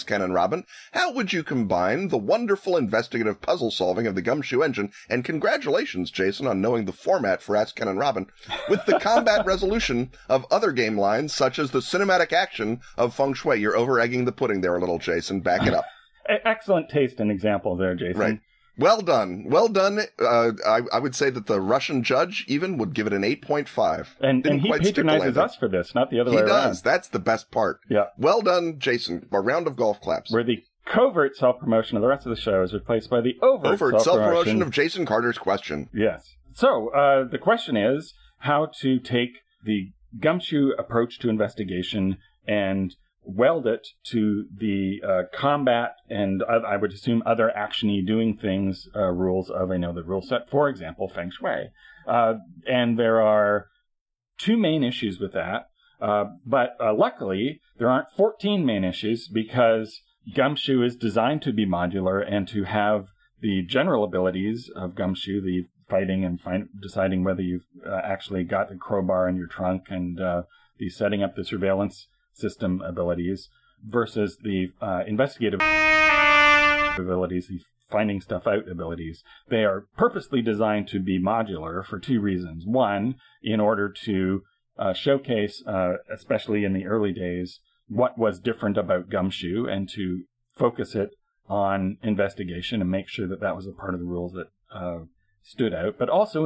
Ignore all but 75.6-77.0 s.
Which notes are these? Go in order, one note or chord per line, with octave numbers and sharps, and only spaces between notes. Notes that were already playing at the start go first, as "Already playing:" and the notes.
Already playing: D#4
D4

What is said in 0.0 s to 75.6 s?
Ken and Robin, how would you combine the wonderful investigative puzzle solving of the Gumshoe engine, and congratulations, Jason, on knowing the format for Ask Ken and Robin, with the combat resolution of other game lines, such as the cinematic action of Feng Shui? You're over egging the pudding there a little, Jason. Back it up. Excellent taste and example there, Jason. Right. Well done. Well done. Uh, I, I, would say that the Russian judge even would give it an 8.5. And, and he patronizes us for this, not the other he way around. He does. That's the best part. Yeah. Well done, Jason. A round of golf claps. Where the covert self-promotion of the rest of the show is replaced by the overt, overt self-promotion. self-promotion of Jason Carter's question. Yes. So, uh, the question is how to take the gumshoe approach to investigation and weld it to the uh, combat and uh, I would assume other actiony doing things uh, rules of I know the rule set. For example, Feng Shui. Uh, and there are two main issues with that. Uh, but uh, luckily, there aren't 14 main issues because Gumshoe is designed to be modular and to have the general abilities of Gumshoe, the fighting and find, deciding whether you've actually got the crowbar in your trunk and the setting up the surveillance system abilities versus the uh, investigative